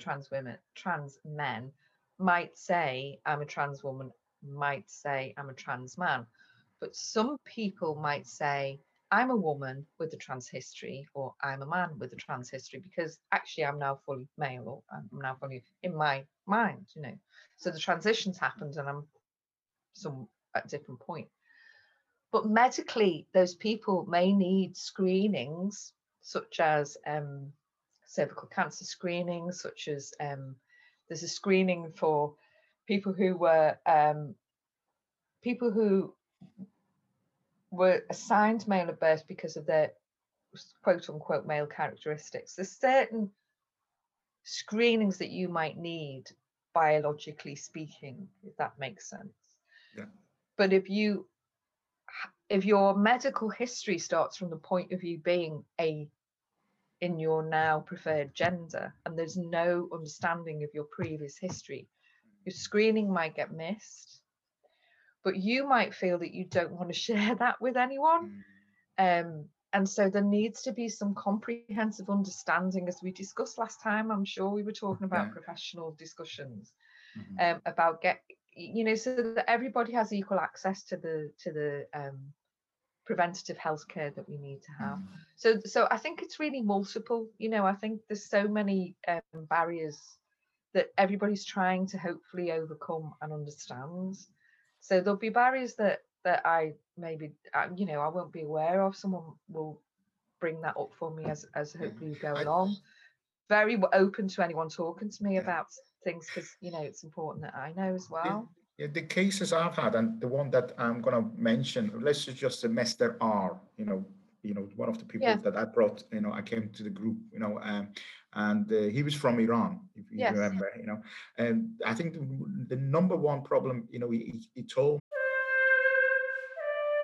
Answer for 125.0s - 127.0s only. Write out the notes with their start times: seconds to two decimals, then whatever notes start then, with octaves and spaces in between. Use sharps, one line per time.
125.12 D5
125.16 C5
126.56 E5
126.60 D5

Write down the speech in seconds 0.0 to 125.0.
trans women, trans men might say, I'm a trans woman, might say, I'm a trans man. But some people might say, I'm a woman with a trans history, or I'm a man with a trans history, because actually I'm now fully male, or I'm now fully in my mind, you know. So the transition's happened and I'm some at different point. But medically, those people may need screenings such as um, cervical cancer screening, such as um, there's a screening for people who were um, people who were assigned male at birth because of their quote unquote male characteristics. There's certain screenings that you might need biologically speaking, if that makes sense. Yeah. But if you if your medical history starts from the point of you being a in your now preferred gender and there's no understanding of your previous history your screening might get missed but you might feel that you don't want to share that with anyone Mm. um, and so there needs to be some comprehensive understanding as we discussed last time i'm sure we were talking about Yeah. professional discussions Mhm. um, about get you know so that everybody has equal access to the to the um, preventative health care that we need to have Mm. so so i think it's really multiple you know i think there's so many um, barriers that everybody's trying to hopefully overcome and understand so there'll be barriers that that i maybe you know i won't be aware of someone will bring that up for me as as hopefully we go along very open to anyone talking to me Yeah. about things because you know it's important that i know as well Yeah, the cases I've had, and the one that I'm going to mention, let's just say Mr. R. You know, you know, one of the people Yeah. that I brought. You know, I came to the group. You know, um, and uh, he was from Iran, if you Yes. remember. You know, and I think the, the number one problem, you know, he, he- told